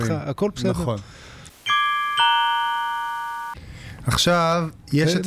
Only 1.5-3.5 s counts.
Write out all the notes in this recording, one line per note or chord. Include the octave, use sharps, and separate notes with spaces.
D6 G#6 C7 D7 G7
A#5 F#6 F#7 G7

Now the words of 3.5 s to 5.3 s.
עכשיו, יש את...